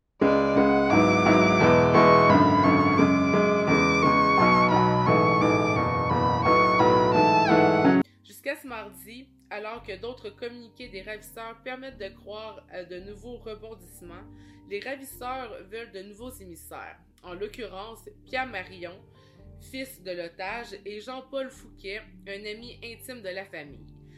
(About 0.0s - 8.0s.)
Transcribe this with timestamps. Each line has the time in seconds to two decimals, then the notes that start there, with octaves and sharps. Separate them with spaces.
0.21 C#2 C#3 G#3 D5
0.55 C#2 C#3 G#3 F#5
0.90 G#1 G#2 F#3 B3 E4 D6
1.25 G#1 G#2 F#3 B3 E4
1.61 E2 B2 G#3 B3 E4
1.94 E2 B2 G#3 B3 E4 C#6
2.29 G#1 F#2 D3 B5
2.63 G#1 F#2 D3 C#6
2.98 F#2 C#3 G#3 D6
3.33 F#2 C#3 G#3
3.68 E2 C#3 G#3 D6
4.02 E2 C#3 G#3 C#6
4.38 B1 B2 F#3
4.71 B1 B2 F#3 B5
5.06 A1 G#2 E3 A3 C#6
5.41 A1 G#2 E3 A3 D6
5.75 F#1 E2 B2 C#6
6.10 F#1 E2 B2 B5
6.45 B1 A2 F#3 B3 C#6
6.79 B1 A2 F#3 B3 B5
7.14 G#2 E3 A3 E4 A5
7.49 G#2 E3 A3 E4 F#5
7.84 C#3 F#3 C#4